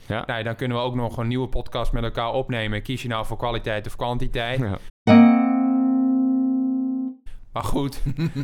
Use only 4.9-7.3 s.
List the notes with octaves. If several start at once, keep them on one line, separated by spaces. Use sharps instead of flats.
A#3 C4 D#5 F#5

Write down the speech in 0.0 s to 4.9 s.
Ja. Nou, dan kunnen we ook nog een nieuwe podcast met elkaar opnemen. Kies je nou voor kwaliteit of kwantiteit?